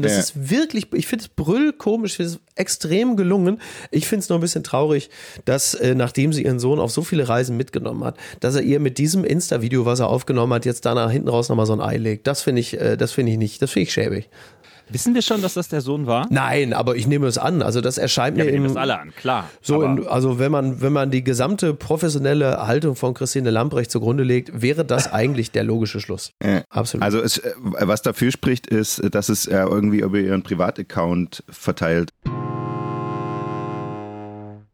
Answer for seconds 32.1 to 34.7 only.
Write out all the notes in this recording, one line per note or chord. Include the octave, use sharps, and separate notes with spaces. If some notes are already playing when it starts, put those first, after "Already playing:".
G#2 B2 D3 E3 F4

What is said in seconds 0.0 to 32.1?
Das ja. ist wirklich, ich finde es brüllkomisch, ich finde es extrem gelungen. Ich finde es nur ein bisschen traurig, dass äh, nachdem sie ihren Sohn auf so viele Reisen mitgenommen hat, dass er ihr mit diesem Insta-Video, was er aufgenommen hat, jetzt danach hinten raus nochmal so ein Ei legt. Das finde ich, äh, das finde ich nicht, das finde ich schäbig. Wissen wir schon, dass das der Sohn war? Nein, aber ich nehme es an. Also das erscheint Ja, mir wir nehmen das alle an, klar. so in, also wenn man wenn man die gesamte professionelle Haltung von Christine Lambrecht zugrunde legt, wäre das eigentlich der logische Schluss. Absolut. Also es, äh, was dafür spricht, ist, dass es äh, irgendwie über ihren Privataccount verteilt